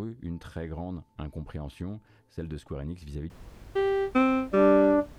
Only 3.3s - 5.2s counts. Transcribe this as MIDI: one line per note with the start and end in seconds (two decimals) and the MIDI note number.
3.75 4.05 67
4.15 4.42 60
4.54 4.96 55
4.54 4.99 62